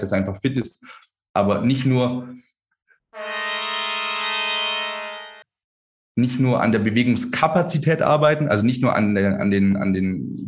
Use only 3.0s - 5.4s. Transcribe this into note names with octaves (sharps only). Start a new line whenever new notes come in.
G#3 A3 A#4 D#5